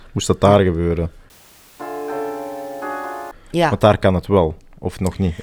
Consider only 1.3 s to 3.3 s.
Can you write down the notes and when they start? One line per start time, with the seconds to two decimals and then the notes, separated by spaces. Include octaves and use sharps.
1.79 D3 F4 E5 G#5
2.08 C#3 A4 G5
2.82 D4 F#4 G#4
3.04 F4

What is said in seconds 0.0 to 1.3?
Moest dat daar gebeuren?